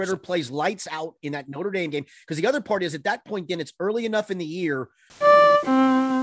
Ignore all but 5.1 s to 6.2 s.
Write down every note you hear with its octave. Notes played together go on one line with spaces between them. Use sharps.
D5
C4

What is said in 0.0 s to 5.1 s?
Ridder plays lights out in that Notre Dame game, because the other part is at that point, then it's early enough in the year